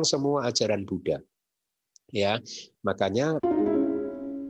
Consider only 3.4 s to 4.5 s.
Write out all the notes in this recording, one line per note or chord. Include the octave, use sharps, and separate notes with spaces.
F4
D#4
G#3
E4
C#4